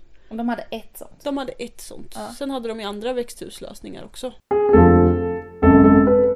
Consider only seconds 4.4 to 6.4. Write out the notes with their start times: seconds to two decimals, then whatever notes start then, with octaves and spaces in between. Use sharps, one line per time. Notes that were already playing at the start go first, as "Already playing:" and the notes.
4.51 G#4
4.69 G#4
4.73 F1 F2 D3 F3 A4
5.62 G#1 F#2 C#3 A4
5.84 A4
6.07 B4